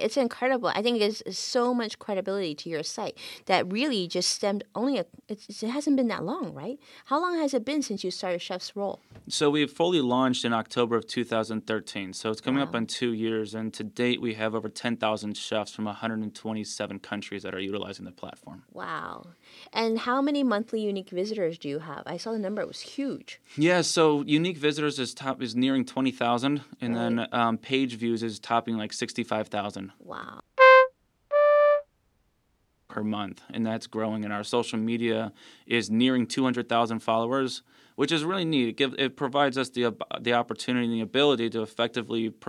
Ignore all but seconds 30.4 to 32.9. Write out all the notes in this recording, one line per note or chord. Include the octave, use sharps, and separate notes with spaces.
C5
D5